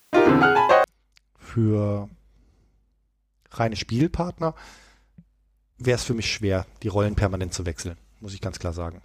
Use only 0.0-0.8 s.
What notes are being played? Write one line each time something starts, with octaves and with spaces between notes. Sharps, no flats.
D#4 F4 G4 A#4
E2 D3 C4
G#4 F#5 F6 F#6
G#5 A5 B5
C5 C#5 D#5 F#5 G5